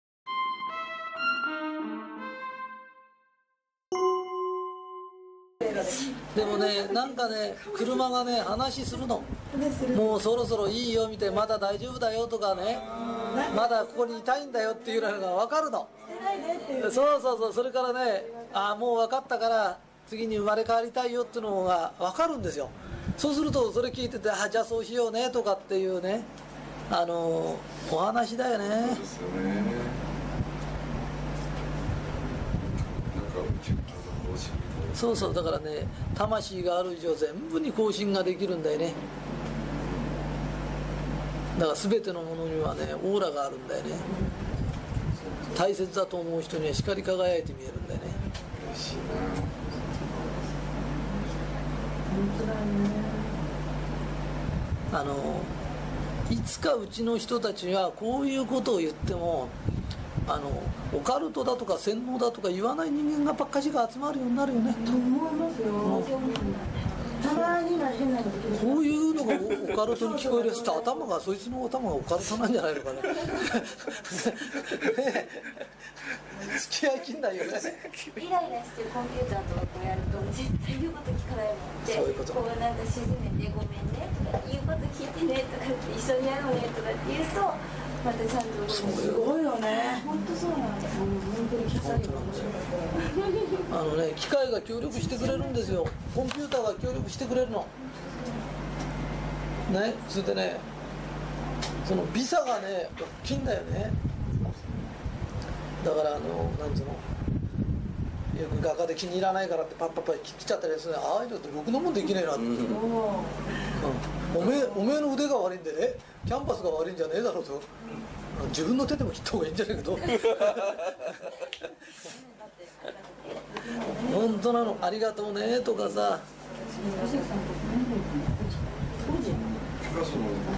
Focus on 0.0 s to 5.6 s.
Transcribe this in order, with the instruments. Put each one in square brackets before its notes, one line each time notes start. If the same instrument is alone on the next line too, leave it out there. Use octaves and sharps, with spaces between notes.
[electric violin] C6
E5
F6
D#4
A3
C5
[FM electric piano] F#4 C6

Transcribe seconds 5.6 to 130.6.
でもねなんかね車がね話するのもうそろそろいいよみたいなまだ大丈夫だよとかねまだここにいたいんだよっていうのが分かるの。そうそうそうそれからねああもう分かったから次に生まれ変わりたいよっていうのが分かるんですよ。そうするとそれ聞いててあじゃあそうしようねとかっていうねあのお話だよね。そうそうだからね魂がある以上全部に更新ができるんだよねだから全てのものにはねオーラがあるんだよね。大切だと思う人には光り輝いて見えるんだよね。あのいつかうちの人たちにはこういうことを言ってもあのオカルトだとか洗脳だとか言わない人間がばっかしが集まるようになるよね。と思いますよたまには変なこと聞いてこういうのがオカルトに聞こえるやつって頭がそいつの頭がオカルトなんじゃないのかな。付き合いきんないよね。イライラしてるコンピューターとかこうやると絶対言うこと聞かないもんってそういうこと。こうなんか沈めてごめんねとか言うこと聞いてねとかって一緒にやろうねとかって言うとまたちゃんとすごいよね本当そうなんです本当にキャサリンが面白かったよ。あのね機械が協力してくれるんですよ。コンピューターが協力してくれるの。ねそれでねそのビサがね大きいんだよね。だからあのなんつうの。よく画家で気に入らないからってパッパッパッ切っちゃったりするああいうのってろくなもんできねえなって、うん。もおめえおめえの腕が悪いんでねキャンパスが悪いんじゃねえだろうと。自分の手でも切った方がいいんじゃないかと。本当なのありがとうねとかさ。ピカソの本